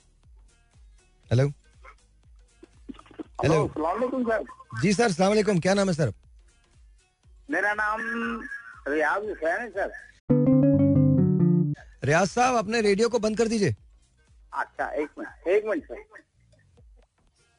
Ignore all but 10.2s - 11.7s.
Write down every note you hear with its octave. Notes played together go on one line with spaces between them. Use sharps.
D3 B3
C4
D3
C#4
G2
C#4
D3 C4
D3 F#3
D3 F3